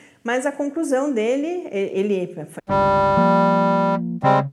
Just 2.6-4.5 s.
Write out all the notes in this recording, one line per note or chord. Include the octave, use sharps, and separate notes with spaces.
G1 C#2 G3
F3 A#3
C#3 G3 G#3 C4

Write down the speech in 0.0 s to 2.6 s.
mas a conclusão dele, ele,